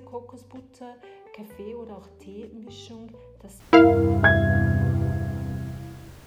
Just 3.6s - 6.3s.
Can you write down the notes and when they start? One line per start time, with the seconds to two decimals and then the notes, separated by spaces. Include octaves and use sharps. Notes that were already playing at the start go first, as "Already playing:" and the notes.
3.73 E2 G2 C3 E4 A#4 F5
4.23 E5 G#6